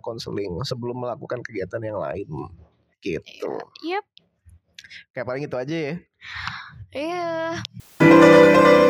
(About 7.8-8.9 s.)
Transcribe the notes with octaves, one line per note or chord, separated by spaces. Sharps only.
E3 G3 D4 B4
C5
B4 D5
B4 D5
B4
C5
B4 D5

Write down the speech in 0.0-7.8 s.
konseling sebelum melakukan kegiatan yang lain. Gitu. Yap. kayak paling itu aja ya. Iya,